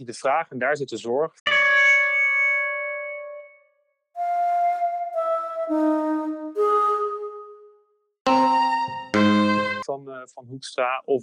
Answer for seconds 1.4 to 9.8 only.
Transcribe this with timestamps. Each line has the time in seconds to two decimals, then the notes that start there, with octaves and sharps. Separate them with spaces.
1.47 C#5 D5
4.17 F5
5.14 E5
5.69 D#4
6.56 G#4
8.27 C4 A#5
9.14 G#2 C5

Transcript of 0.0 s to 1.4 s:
de vraag, en daar zit de zorg